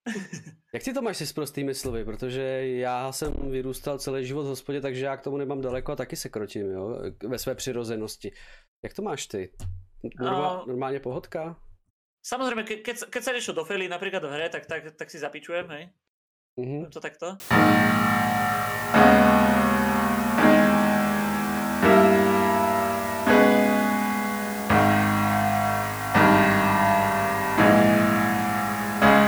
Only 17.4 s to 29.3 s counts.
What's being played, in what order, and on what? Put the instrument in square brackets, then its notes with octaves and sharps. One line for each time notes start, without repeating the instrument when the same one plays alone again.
[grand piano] A#1 G#2 D#3
D#2 C#3 G#3 B3
E2 D#3 G#3
G2 G3 A#3 E4
B2 G#3 C#4 G#4 B4
G#1 G#2 D#3
G#1 G2 D#3
A#1 G#2 E3 G#3
C#2 C#3 G#3 C#4 G#4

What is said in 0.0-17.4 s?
Jak ty to máš si s prostými slovy? Protože já jsem vyrůstal celý život v hospodě, takže já k tomu nemám daleko a taky se krotím, jo, ve své přirozenosti. Jak to máš ty? Norma, A- normálně pohodka? Samozrejme, ke, keď, keď sa niečo dofelí napríklad v hre, tak, tak, tak si zapičujem, hej? Mhm, Poviem to takto?